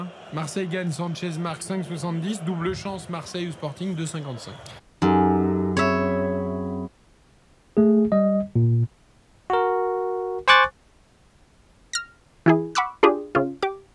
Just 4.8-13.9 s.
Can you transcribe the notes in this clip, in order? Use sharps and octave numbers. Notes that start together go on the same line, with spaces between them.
F#2 D#4 G4 A4
C4 G#4 C#5 E5 B5
A3 G#4
G3 D#5
A#2
F#4 A#4
C5 G#5 C#6 D6 F#6 A6
F6 A#6
E3 E4 G#4
F#5 B5 C#6 D6 E6 F#6
D4 F4 G4 G#4
C#3 F4
G4 D6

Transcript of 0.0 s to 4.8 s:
hein. Marseille gagne, Sanchez marque 5,70. Double chance, Marseille ou Sporting 2,55.